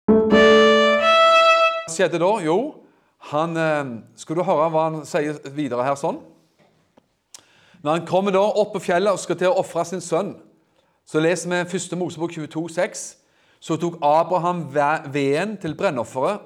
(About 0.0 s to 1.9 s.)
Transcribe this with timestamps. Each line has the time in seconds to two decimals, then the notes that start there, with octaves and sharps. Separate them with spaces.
0.08 A3
0.31 A3 D5
1.01 E5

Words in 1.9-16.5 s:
skjedde da? Jo, han eh, Skal du høre hva han sier videre her sånn? Når han kommer da opp på fjellet og skal til å ofre sin sønn, så leser vi 1. Mosebok 22, 6. Så tok Abraham veden til brennofferet